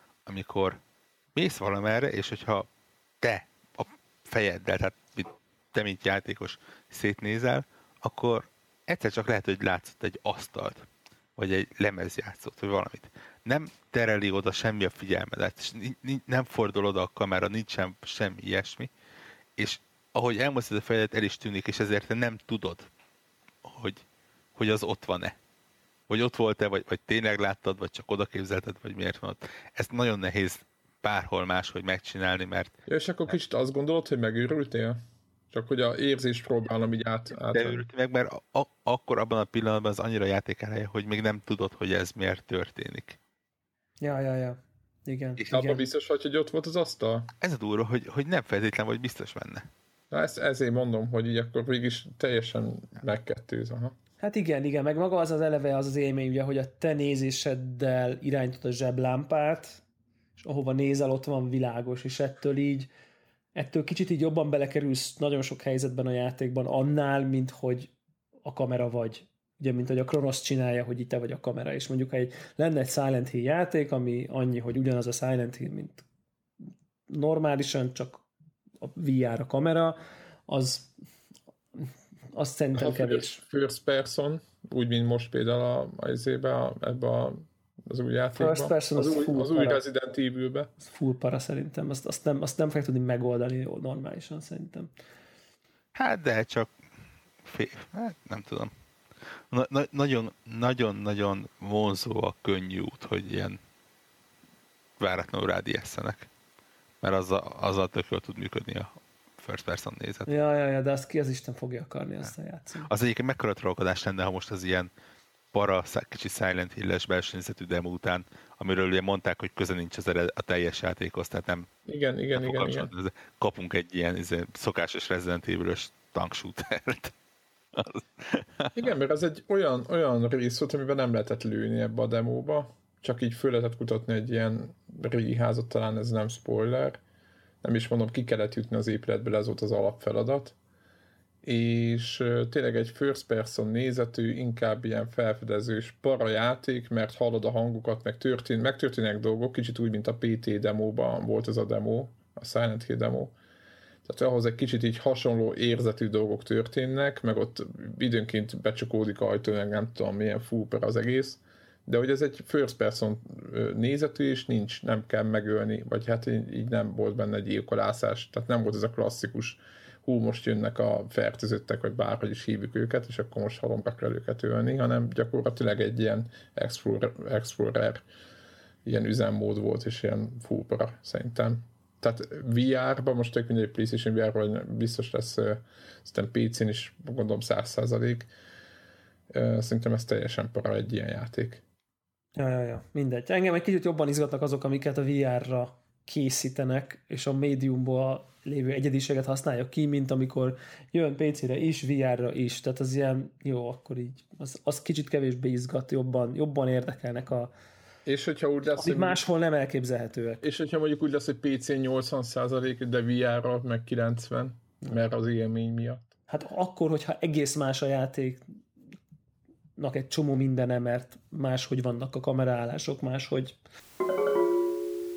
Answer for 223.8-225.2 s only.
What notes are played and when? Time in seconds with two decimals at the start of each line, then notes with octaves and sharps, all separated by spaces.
224.00 F#4
224.09 C#5
224.18 G#4
224.27 C#5
224.35 F4